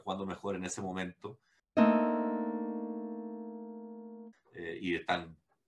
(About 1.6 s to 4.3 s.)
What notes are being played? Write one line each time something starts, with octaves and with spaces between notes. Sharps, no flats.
A3 A#3 C4 D4 D#4 D#5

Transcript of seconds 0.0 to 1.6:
jugando mejor en ese momento